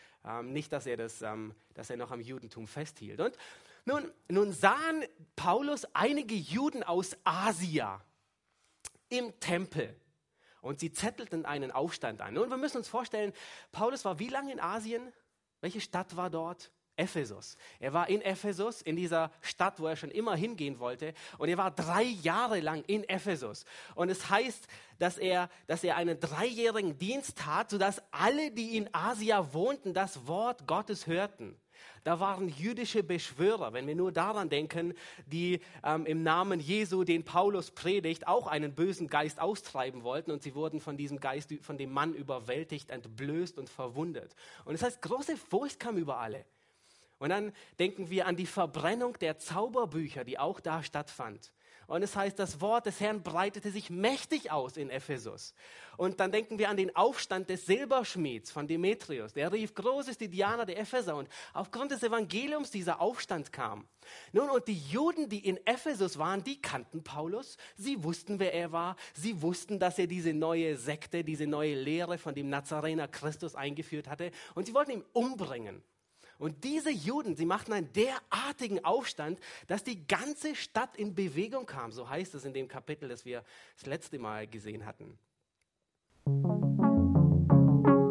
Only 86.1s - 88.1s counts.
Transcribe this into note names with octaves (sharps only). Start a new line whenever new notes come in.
C#3
F3 G#3
C#3
F#3 A3 C#4
F2
D3 F3
F2
C#3 F3 G#3 C#4
D3
F#3 C#4 G#4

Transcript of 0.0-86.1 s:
ähm, nicht, dass er, das, ähm, dass er noch am Judentum festhielt. Und nun, nun sahen Paulus einige Juden aus Asia im Tempel. Und sie zettelten einen Aufstand an. Und wir müssen uns vorstellen, Paulus war wie lange in Asien? Welche Stadt war dort? Ephesus. Er war in Ephesus, in dieser Stadt, wo er schon immer hingehen wollte. Und er war drei Jahre lang in Ephesus. Und es heißt, dass er, dass er einen dreijährigen Dienst tat, sodass alle, die in Asia wohnten, das Wort Gottes hörten. Da waren jüdische Beschwörer, wenn wir nur daran denken, die ähm, im Namen Jesu, den Paulus predigt, auch einen bösen Geist austreiben wollten und sie wurden von diesem Geist, von dem Mann überwältigt, entblößt und verwundet. Und das heißt, große Furcht kam über alle. Und dann denken wir an die Verbrennung der Zauberbücher, die auch da stattfand. Und es heißt, das Wort des Herrn breitete sich mächtig aus in Ephesus. Und dann denken wir an den Aufstand des Silberschmieds von Demetrius. Der rief, groß ist die Diana der Epheser. Und aufgrund des Evangeliums dieser Aufstand kam. Nun, und die Juden, die in Ephesus waren, die kannten Paulus. Sie wussten, wer er war. Sie wussten, dass er diese neue Sekte, diese neue Lehre von dem Nazarener Christus eingeführt hatte. Und sie wollten ihn umbringen. Und diese Juden, sie machten einen derartigen Aufstand, dass die ganze Stadt in Bewegung kam. So heißt es in dem Kapitel, das wir das letzte Mal gesehen hatten.